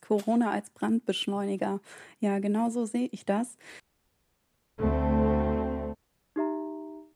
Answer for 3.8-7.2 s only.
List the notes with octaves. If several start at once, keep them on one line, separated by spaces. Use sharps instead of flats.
D2 A3 C4
D#4 G4 E5 A#5